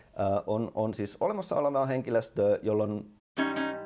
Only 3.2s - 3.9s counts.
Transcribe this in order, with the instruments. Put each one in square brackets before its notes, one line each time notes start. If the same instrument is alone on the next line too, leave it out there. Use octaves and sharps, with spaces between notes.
[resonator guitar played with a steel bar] G#2 E3 G3 C#4 D#4
C#4 D#4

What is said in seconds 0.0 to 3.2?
ää, on, on siis olemassa olevaa henkilöstöä, jolla on